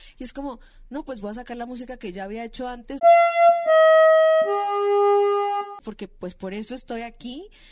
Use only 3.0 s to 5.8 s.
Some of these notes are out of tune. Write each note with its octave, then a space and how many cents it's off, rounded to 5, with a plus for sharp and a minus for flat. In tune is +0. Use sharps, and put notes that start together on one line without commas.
F5 -40
D#5 +40
G#4 -40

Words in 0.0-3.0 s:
Y es como, no, pues voy a sacar la música que ya había hecho antes